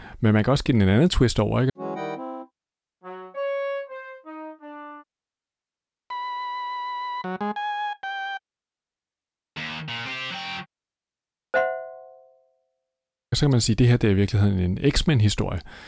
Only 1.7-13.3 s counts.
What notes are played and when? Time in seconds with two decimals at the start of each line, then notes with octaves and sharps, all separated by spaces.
1.78 E3 F#3 G#3 C#4 F#4
1.95 D#3 G3 E4 D#5 F#5 G5
2.16 C4 E4
3.04 F#3
3.35 C#5
3.89 C5
4.26 D#4
4.62 D4
6.10 B5
7.24 F#3
7.41 G#3
7.56 G#5
8.03 G5
9.57 D#2
9.89 A#2
10.07 C4 G4
10.31 F#3 G5
11.54 C5 E5 F#5 C6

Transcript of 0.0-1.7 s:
men man kan også give den en anden twist over, ikke?